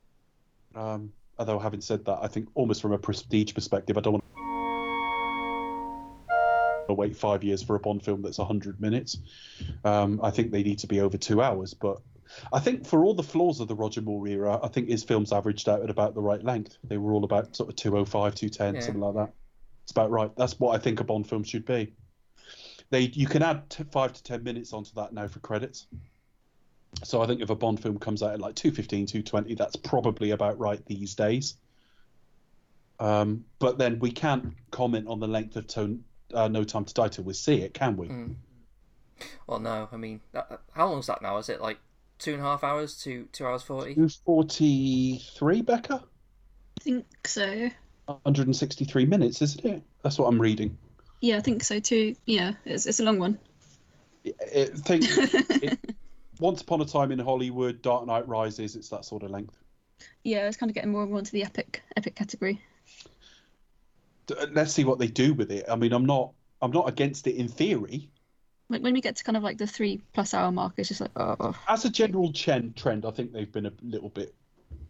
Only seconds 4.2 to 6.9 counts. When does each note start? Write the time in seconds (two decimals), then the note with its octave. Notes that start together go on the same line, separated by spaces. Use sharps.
4.37 A#3 C#4 A#5 C#6
6.29 A#4 D#5 F5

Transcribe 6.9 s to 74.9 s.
to wait five years for a Bond film that's 100 minutes. Um, I think they need to be over two hours. But I think for all the flaws of the Roger Moore era, I think his films averaged out at about the right length. They were all about sort of 205, 210, Yeah. something like that. It's about right. That's what I think a Bond film should be. They you can add t- five to ten minutes onto that now for credits. So I think if a Bond film comes out at like 215, 220, that's probably about right these days. Um, but then we can't comment on the length of tone, uh, No Time to Die till we see it, can we? Mm. Well, no. I mean, that, how long is that now? Is it like two and a half hours to two hours forty? 243, Becca? I think so. 163 minutes, isn't it? That's what I'm reading. Yeah, I think so too. Yeah, it's, it's a long one. I I think it, Once Upon a Time in Hollywood, Dark Knight Rises, it's that sort of length. Yeah, it's kind of getting more and more into the epic epic category. D- Let's see what they do with it. I mean, I'm not, I'm not against it in theory. Like when we get to kind of like the three plus hour mark, it's just like oh. As a general chen- trend, I think they've been a little bit